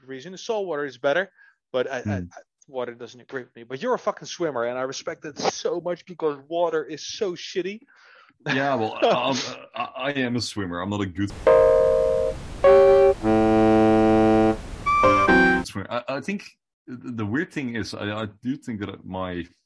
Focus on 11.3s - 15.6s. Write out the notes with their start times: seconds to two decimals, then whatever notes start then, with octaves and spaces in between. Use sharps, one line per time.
11.47 A#4 C5 D#5
12.64 G4 C#5
13.22 A2
14.86 D6
15.03 G2 C5
15.28 E3 F#3 C4 G5